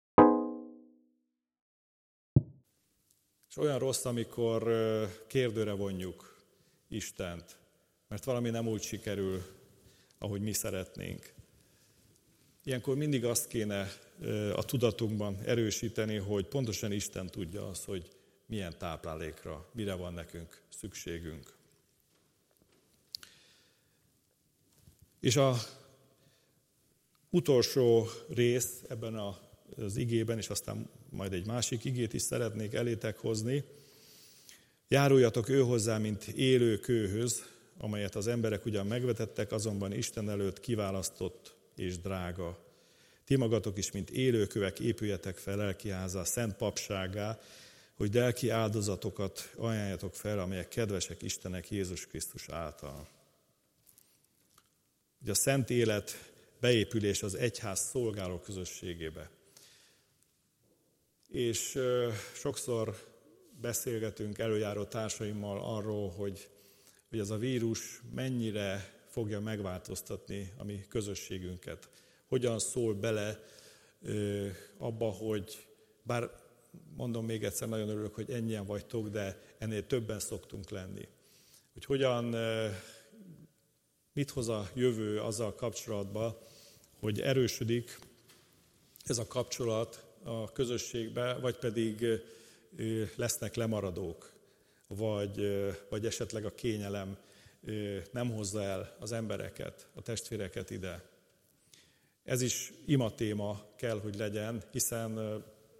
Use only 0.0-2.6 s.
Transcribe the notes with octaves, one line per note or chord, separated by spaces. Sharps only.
B3 D#4 G#4 B4 C5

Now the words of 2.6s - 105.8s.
És olyan rossz, amikor kérdőre vonjuk Istent, mert valami nem úgy sikerül, ahogy mi szeretnénk. Ilyenkor mindig azt kéne a tudatunkban erősíteni, hogy pontosan Isten tudja azt, hogy milyen táplálékra, mire van nekünk szükségünk. És a utolsó rész ebben az igében, és aztán majd egy másik igét is szeretnék elétek hozni. Járuljatok ő hozzá, mint élő kőhöz, amelyet az emberek ugyan megvetettek, azonban Isten előtt kiválasztott és drága. Ti magatok is, mint élőkövek, épüljetek fel lelkiháza, szent papságá, hogy lelki áldozatokat ajánljatok fel, amelyek kedvesek Istenek Jézus Krisztus által. Ugye a szent élet beépülés az egyház szolgáló közösségébe. És sokszor beszélgetünk előjáró társaimmal arról, hogy, hogy ez a vírus mennyire fogja megváltoztatni a mi közösségünket. Hogyan szól bele abba, hogy bár mondom még egyszer, nagyon örülök, hogy ennyien vagytok, de ennél többen szoktunk lenni. Hogy hogyan, mit hoz a jövő azzal kapcsolatban, hogy erősödik ez a kapcsolat a közösségbe, vagy pedig lesznek lemaradók, vagy, vagy esetleg a kényelem nem hozza el az embereket, a testvéreket ide. Ez is ima téma kell, hogy legyen, hiszen